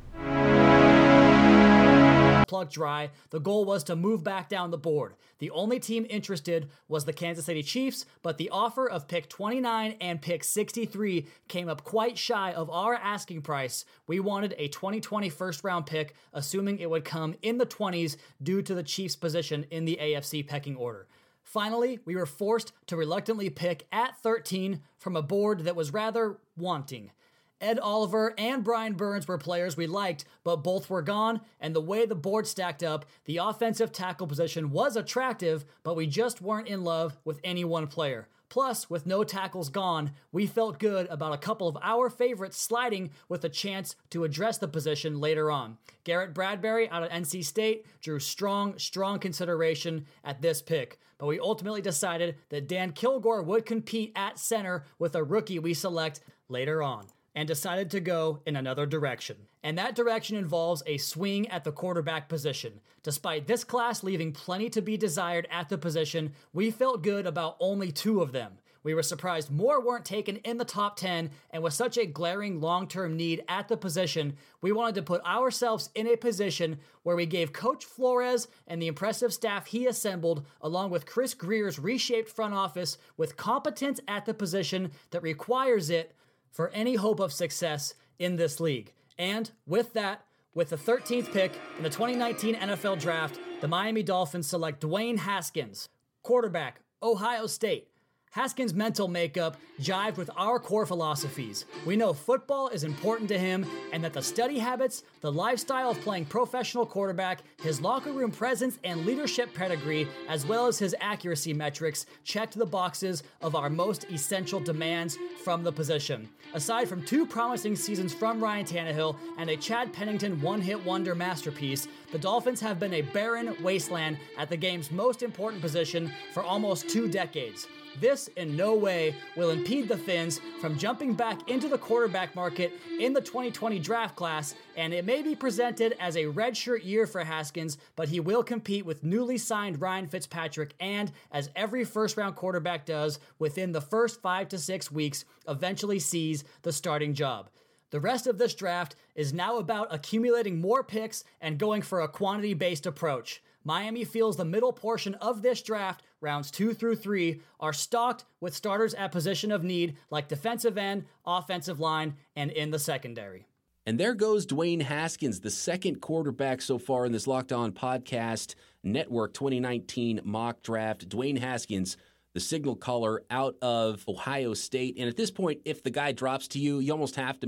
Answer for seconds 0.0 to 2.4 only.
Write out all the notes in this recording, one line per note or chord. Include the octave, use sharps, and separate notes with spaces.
E2 C#3 G#3 C#4 E4